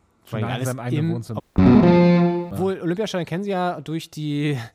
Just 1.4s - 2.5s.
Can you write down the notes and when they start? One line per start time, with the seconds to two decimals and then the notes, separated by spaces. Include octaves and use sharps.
1.58 F#2
1.66 B2
1.75 G#3
1.83 F3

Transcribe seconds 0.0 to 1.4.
Schon in alles im, Wohnzimmer.